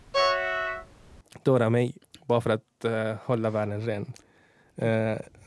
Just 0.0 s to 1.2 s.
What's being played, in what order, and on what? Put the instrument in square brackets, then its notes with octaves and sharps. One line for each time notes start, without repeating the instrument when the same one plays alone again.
[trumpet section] F#4 E5 [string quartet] C#5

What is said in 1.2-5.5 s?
döda mig bara för att eh, hålla världen ren. Eh,